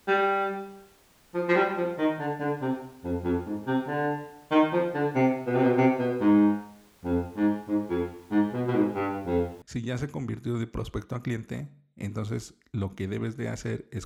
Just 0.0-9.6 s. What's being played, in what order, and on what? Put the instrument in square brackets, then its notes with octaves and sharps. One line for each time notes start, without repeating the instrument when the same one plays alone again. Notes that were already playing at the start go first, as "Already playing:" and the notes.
[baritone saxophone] G3
F3
F3
G3
F3
D#3
D3
D3
C3
F2
F2
G#2
C3
D3
D#3
F3
D3
C3
B2
C3
B2
C3
B2
G#2
F2
G#2
G#2
F2
G#2
B2
B2
G#2
G2
F2